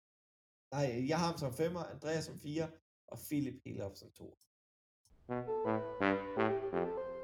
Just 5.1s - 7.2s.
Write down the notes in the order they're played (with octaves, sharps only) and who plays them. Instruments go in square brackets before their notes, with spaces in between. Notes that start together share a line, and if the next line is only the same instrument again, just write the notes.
[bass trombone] B2
[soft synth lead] A4
[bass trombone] A2 [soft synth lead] B4
[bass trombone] G2
[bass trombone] A2 [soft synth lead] G4
[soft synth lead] G4
G4
[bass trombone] F2 [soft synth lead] G4
[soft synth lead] A4
C5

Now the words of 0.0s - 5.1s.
Nej, jeg har ham som 5'er, Andreas som 4, og Philip helt op som 2.